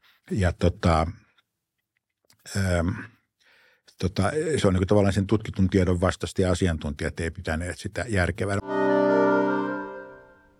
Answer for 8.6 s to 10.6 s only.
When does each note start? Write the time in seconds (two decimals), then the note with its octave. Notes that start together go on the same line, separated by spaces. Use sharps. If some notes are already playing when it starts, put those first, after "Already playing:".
Already playing: C3 G3 D4
8.69 D#5
8.88 D5
9.09 A#4
9.28 A#4
9.49 C5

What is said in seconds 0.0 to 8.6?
Ja tota, ähm, tota, se on niin tavallaan sen tutkitun tiedon vastaista ja asiantuntijat ei pitäneet sitä järkevää.